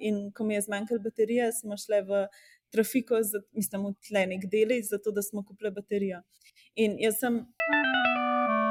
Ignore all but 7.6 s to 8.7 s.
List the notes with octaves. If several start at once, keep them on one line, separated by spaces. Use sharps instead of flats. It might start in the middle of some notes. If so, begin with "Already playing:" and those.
Already playing: E5
D4 A5
C4 G5
F#5
B3
E5
D5
A3